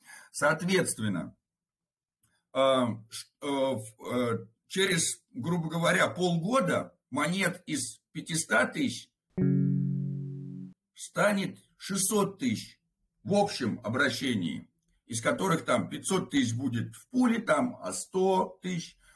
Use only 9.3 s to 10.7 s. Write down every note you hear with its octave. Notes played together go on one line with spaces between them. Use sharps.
C#3 F#3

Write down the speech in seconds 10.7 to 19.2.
станет 600 тысяч в общем обращении, из которых там 500 тысяч будет в пуле, там, а 100 тысяч